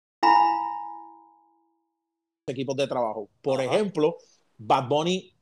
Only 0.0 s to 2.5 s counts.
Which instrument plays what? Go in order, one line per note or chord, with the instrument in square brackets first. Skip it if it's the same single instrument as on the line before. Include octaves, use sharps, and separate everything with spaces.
[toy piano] E4 F5 G#5 A#5 B5